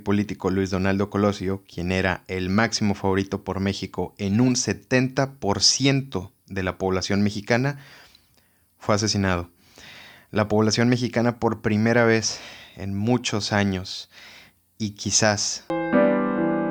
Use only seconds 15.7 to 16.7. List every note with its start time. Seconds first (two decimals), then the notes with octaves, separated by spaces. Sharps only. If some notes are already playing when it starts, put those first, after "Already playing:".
Already playing: E3 C5
15.93 G3 B3 D4
16.38 E3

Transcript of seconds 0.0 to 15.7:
político Luis Donaldo Colosio, quien era el máximo favorito por México en un 70% de la población mexicana, fue asesinado. La población mexicana por primera vez en muchos años y quizás